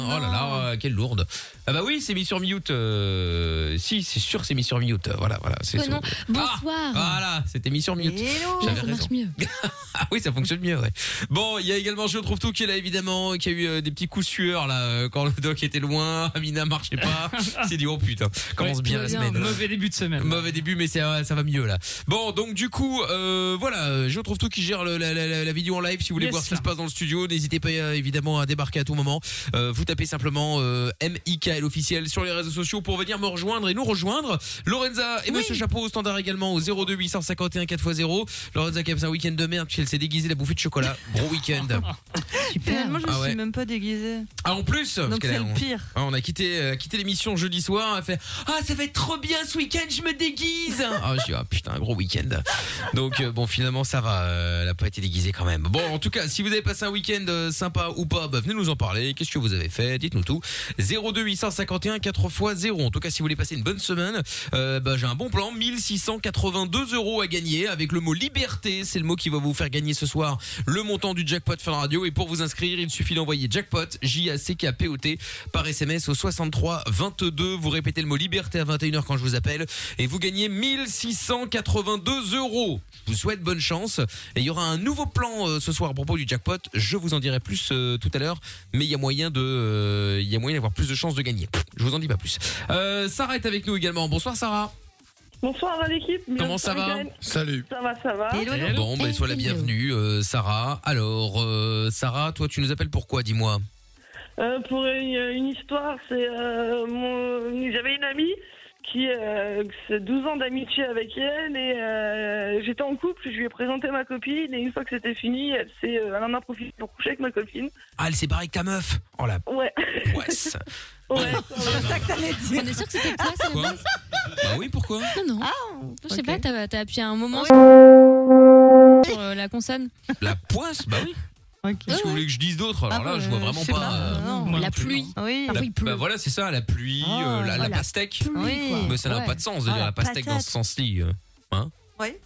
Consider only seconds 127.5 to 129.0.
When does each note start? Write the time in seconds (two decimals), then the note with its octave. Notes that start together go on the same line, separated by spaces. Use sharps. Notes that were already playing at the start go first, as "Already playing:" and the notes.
Already playing: C4
128.29 C4
128.70 C4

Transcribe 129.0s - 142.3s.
sur euh, la consonne. La poisse Bah oui. Qu'est-ce que vous voulez que je dise d'autre Alors Ah, là, je euh, vois vraiment je sais pas. pas. euh, Non. Moi la non plus, pluie. Oui. la- Parfois, il pleut. bah voilà, c'est ça, la pluie, Oh, euh, la, pastèque. Pluie, Oui. quoi. Mais ça n'a Ouais. pas de sens de Ah, dire la la pastèque dans patate. ce sens-ci. euh. Hein Oui.